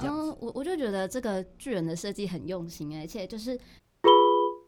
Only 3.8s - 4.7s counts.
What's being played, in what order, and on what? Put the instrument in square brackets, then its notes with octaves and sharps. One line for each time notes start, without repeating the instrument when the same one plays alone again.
[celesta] F4 G#4 B4 B5 G7